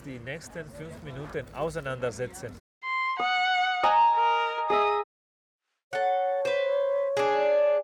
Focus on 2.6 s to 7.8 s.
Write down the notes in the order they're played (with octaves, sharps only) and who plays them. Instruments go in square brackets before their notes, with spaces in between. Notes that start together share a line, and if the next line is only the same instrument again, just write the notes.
[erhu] C6
[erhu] F#5 [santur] D#6
[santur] D#5 G#5 A#5
[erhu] A#4
[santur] G#4 D#5 E5 [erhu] D#6
[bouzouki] A4 F#5 [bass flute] C#5
[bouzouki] B4 C5
D4 G#4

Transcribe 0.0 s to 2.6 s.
die nächsten fünf Minuten auseinandersetzen